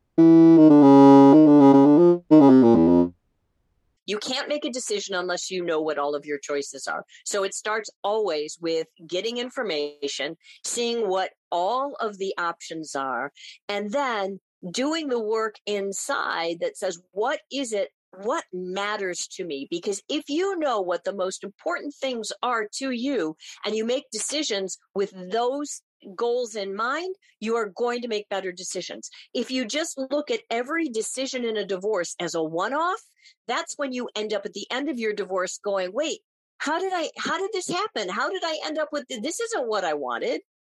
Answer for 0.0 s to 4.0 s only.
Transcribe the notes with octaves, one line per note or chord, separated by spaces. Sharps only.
E3
D#3
D3
C#3
D#3
D3
C#3
C#3
D3
F3
D#3
C#3
C3
A#2
E2
F2